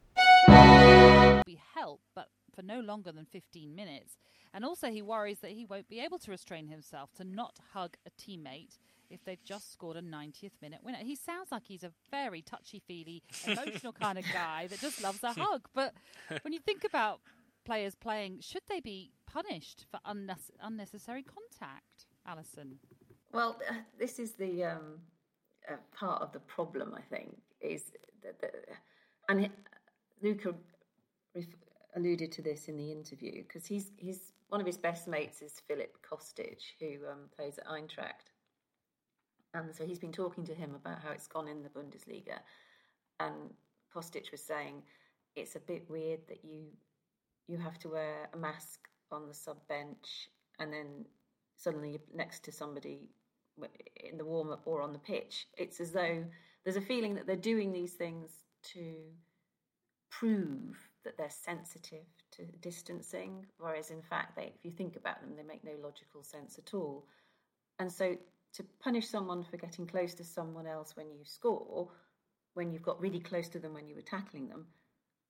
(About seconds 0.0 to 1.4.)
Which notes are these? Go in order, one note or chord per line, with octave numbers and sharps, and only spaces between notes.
F#5
C#2 F#4 B4 D5 D#5 A5